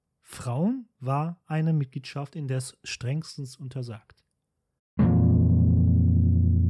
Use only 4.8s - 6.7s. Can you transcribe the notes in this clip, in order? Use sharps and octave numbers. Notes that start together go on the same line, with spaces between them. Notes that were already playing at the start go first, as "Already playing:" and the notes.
F2 A#2 E3 G#3